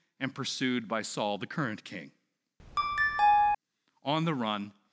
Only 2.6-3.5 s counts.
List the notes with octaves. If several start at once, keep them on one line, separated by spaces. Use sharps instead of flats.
D6
A6
G#5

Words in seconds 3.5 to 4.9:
on the run,